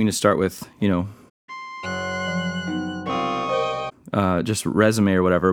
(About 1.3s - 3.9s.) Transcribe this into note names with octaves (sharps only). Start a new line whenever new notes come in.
C6
F#1 F#2 F#6
F3
B3 C4 D#4
C2 C4 F4 C#6 D#6
A#4 C5 D#5 G5